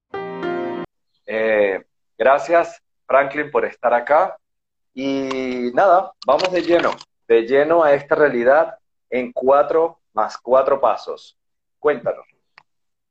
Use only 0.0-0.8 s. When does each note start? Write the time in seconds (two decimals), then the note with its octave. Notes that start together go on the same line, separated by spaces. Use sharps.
0.13 A#2 F3 C4 D#4 G4
0.43 F4